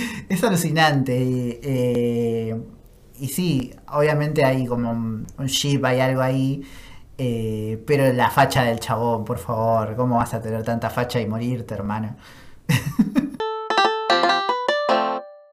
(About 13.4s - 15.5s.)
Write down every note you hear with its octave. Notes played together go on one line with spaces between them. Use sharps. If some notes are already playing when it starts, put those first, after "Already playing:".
Already playing: A4
A4
G4
A4
F3 C4 G4
F4
G4
B4
D5
F3 A3 C4